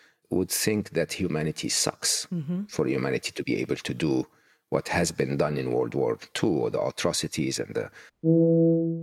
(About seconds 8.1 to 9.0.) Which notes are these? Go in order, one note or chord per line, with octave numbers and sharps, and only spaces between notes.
E3